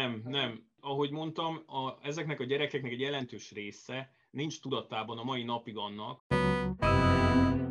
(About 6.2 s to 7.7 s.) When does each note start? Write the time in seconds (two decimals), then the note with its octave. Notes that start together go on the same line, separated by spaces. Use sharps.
6.31 C#2 F#3 B3
6.82 F#1 F2 C3 B3 E4 D#5 D#6 E6